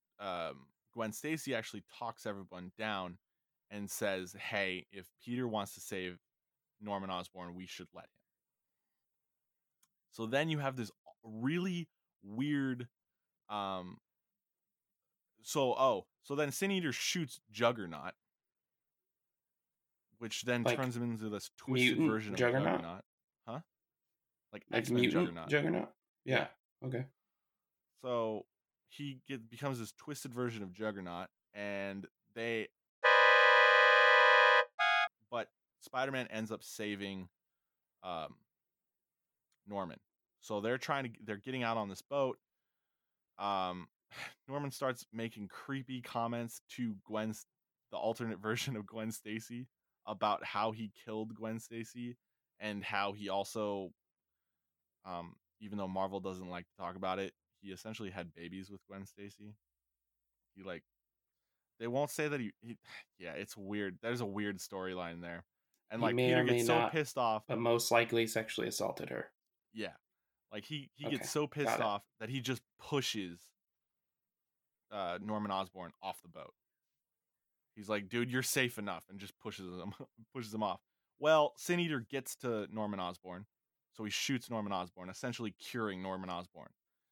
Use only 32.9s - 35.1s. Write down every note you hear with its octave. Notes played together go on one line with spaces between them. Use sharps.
B4 C5 D5 D#5 G#5 B5
F5 F#5 G#5 D#6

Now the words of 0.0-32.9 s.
um, Gwen Stacy actually talks everyone down and says, "Hey, if Peter wants to save Norman Osborn, we should let him." So then you have this really weird um so oh, so then Sin Eater shoots Juggernaut which then Like turns him into this twisted version of Juggernaut? Juggernaut. Huh? Like X Men Juggernaut. Juggernaut. Yeah. Okay. So he get, becomes this twisted version of Juggernaut, and they,